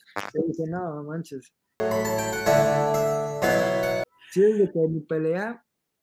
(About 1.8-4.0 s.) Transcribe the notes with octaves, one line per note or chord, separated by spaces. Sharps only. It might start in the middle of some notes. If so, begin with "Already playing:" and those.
Already playing: A2 F#3 A3 F#5
B5
A5
G5
F#5
D3 A3 E4 E5
E5
B2 F#3 B3 E4
F#5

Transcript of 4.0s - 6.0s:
Sí, desde que mi pelea